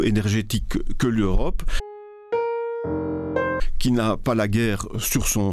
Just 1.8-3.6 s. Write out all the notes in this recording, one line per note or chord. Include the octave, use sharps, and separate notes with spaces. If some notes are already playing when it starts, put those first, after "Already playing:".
Already playing: G#4
A#4
F1 D#2 D#3
C5